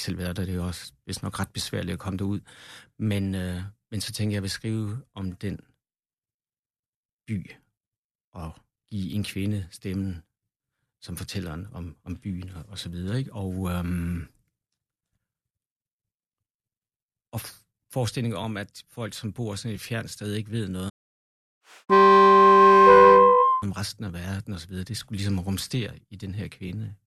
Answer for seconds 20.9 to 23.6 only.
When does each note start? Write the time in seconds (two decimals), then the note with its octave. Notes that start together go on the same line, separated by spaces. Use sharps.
21.90 G3 C6
22.86 B4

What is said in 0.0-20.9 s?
selv været der, det er jo også vist nok ret besværligt at komme derud. Men, øh, men så tænkte jeg, at jeg vil skrive om den by, og give en kvinde stemmen, som fortæller en om, om byen og, og så videre. Ikke? Og, øhm, og f- forestillingen om, at folk, som bor sådan et fjernt sted, ikke ved noget